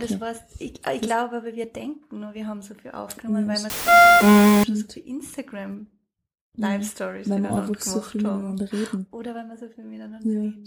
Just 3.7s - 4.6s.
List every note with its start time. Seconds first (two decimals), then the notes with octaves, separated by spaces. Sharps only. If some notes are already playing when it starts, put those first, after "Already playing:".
3.89 F5
4.24 G#3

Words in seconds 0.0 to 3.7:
das war's. Ich, ich glaube, aber wir denken nur, wir haben so viel aufgenommen, Ja, weil wir